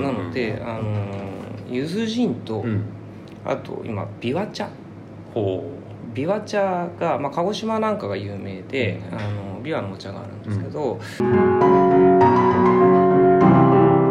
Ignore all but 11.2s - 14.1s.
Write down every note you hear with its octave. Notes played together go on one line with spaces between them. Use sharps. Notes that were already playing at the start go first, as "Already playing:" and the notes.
Already playing: B2 G#3
B2 G#3
C#3 F#3 B5
C#3 F#3
B2 F#3 A#5
B5
B2 F#3 B5
C6
C#3 F#3
C#3 F#3
C3 E3 G3 C6
C3 E3 G3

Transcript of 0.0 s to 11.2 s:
なので、あのーゆずジンと、うん。あと今ビワ茶。ほビワ茶が、まあ、鹿児島なんかが有名で、あのビワのお茶があるんですけど、